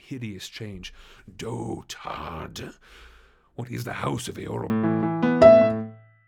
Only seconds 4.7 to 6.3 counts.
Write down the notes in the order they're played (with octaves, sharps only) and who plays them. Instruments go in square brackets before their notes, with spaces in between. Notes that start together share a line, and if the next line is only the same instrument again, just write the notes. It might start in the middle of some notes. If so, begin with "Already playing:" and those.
Already playing: [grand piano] A2
E3
E3
B3
[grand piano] A2 [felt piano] E5
[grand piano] A2